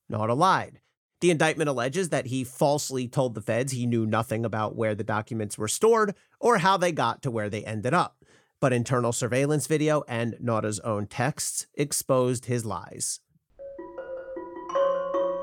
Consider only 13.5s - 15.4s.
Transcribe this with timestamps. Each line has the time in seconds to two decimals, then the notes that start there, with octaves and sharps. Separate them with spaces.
13.59 C#5
13.79 F4
13.98 C5
14.17 C5
14.36 F4
14.56 F4
14.69 C6
14.75 C5 C#5 C#6
14.95 C5
15.14 F4 C#5 C#6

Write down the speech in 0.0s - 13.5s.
Nauta lied. The indictment alleges that he falsely told the feds he knew nothing about where the documents were stored or how they got to where they ended up. But internal surveillance video and Nauta's own texts exposed his lies.